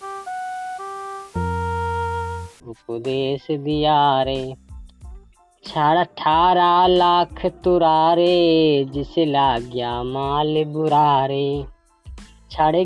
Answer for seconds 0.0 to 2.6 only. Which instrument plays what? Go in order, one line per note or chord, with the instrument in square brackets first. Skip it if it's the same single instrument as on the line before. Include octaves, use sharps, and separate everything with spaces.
[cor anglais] G4
F#5
G4
[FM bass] F2 [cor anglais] A#4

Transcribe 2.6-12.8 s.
उपदेश दिया रे। छाड़ अठारह लाख तुरारे, जिसे लाग्या माल बुरारे। छाड़े